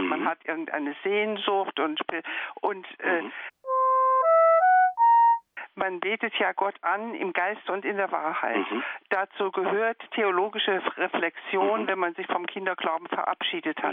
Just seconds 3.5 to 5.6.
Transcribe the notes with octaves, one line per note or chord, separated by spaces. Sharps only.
C5
E5
F#5
A#5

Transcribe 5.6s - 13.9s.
man betet ja Gott an im Geist und in der Wahrheit. Mhm. Dazu gehört theologische Reflexion, Mhm. wenn man sich vom Kinderglauben verabschiedet hat.